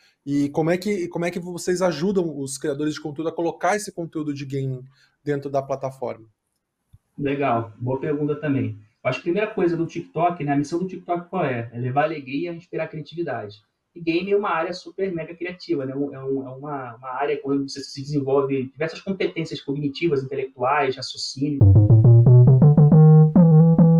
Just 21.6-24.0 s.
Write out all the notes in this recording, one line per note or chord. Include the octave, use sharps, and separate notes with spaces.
G2
G#2
A2
A#2
B2
C3
D3
D3
D#3
F3
E3
D#3
E3
E3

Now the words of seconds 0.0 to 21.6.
E como é que, como é que vocês ajudam os criadores de conteúdo a colocar esse conteúdo de gaming dentro da plataforma? Legal, boa pergunta também. acho que a primeira coisa do TikTok, né, a missão do TikTok qual é? É levar alegria e inspirar criatividade. E game é uma área super mega criativa, né? É, um, é uma, uma área onde você se desenvolve diversas competências cognitivas, intelectuais, raciocínio